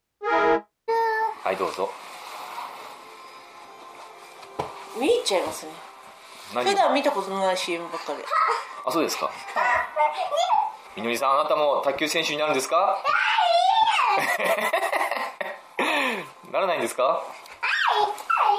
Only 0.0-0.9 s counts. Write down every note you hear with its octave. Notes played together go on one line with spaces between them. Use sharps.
G#3 E4 G#4 A#4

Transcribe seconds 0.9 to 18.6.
はいどうぞ。見入っちゃいますね。何？普段見たことのない CM ばっかり。あそうですかみのりさんあなたも卓球選手になるんですか？ならないんですか？